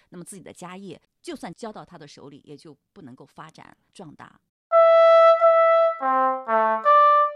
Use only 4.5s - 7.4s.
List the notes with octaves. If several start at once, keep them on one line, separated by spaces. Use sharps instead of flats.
E5
E5
C4
A3
D5